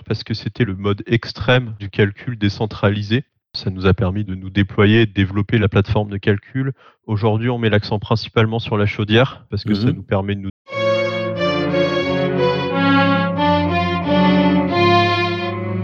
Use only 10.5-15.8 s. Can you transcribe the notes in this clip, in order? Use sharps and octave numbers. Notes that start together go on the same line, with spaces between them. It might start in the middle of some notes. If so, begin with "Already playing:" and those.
A2 F3 C#5
F#2 D3 F3 D5
C#5
F2 C#3 F#3
B4
G#2 F3 C#4
F#2 F3 D4
F4
F2 C#3 F#3 D4
G#2 F3 F4
G#2 F#3